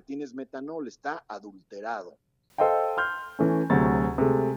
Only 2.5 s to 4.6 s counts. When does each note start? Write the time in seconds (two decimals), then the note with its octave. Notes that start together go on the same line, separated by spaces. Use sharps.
2.58 A4 C5 D#5 F5 G5
2.97 C6 F6 G6
3.39 E3 A3 C#4
3.70 D2 C3 F#3 G#4 A6
4.18 C3 G#3 A3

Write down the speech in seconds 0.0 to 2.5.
tienes metanol está adulterado.